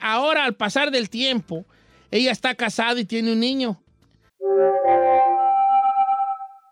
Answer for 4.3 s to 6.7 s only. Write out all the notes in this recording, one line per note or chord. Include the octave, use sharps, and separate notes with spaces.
G4 C#5
F4 C5 D5 G5
G5 E6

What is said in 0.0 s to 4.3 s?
Ahora, al pasar del tiempo, ella está casada y tiene un niño.